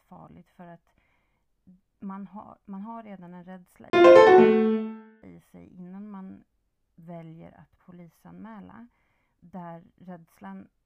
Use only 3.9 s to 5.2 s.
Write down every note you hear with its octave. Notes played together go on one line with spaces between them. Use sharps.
F4
C5
A4
F#4
A3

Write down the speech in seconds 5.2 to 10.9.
i sig innan man väljer att polisanmäla där rädslan